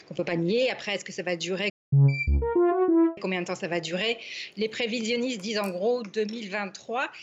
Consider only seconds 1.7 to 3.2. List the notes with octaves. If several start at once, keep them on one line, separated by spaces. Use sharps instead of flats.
C#3
D7
C#2
A#4
F4
F#4
E4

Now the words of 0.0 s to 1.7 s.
peut pas nier. Après, est-ce que ça va durer?